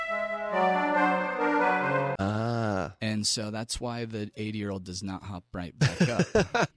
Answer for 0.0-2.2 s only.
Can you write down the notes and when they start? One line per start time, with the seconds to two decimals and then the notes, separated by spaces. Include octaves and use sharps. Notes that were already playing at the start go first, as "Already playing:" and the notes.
Already playing: E5
0.09 G#3
0.30 G#3
0.52 F#3 D5
0.73 D4
0.95 F#3 C5
1.17 B3
1.38 D4 A#4
1.60 F#3 B4
1.81 C#3 C5